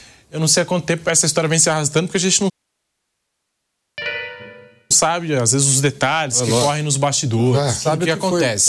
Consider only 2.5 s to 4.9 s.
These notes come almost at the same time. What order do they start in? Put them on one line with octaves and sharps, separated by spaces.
D5 A#4 B4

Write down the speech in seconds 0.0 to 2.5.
Eu não sei há quanto tempo essa história vem se arrastando, porque a gente não